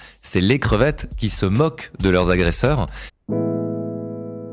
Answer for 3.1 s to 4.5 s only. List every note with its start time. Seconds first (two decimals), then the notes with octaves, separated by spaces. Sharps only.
3.29 A2 E3 G#3 B3 E4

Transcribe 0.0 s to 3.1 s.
C'est les crevettes qui se moquent de leurs agresseurs.